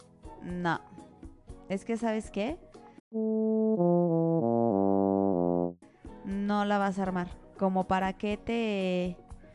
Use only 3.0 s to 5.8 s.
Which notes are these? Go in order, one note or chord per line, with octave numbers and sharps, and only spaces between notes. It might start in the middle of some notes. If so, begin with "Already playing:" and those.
A3
F3
E3
A#2
G2
F2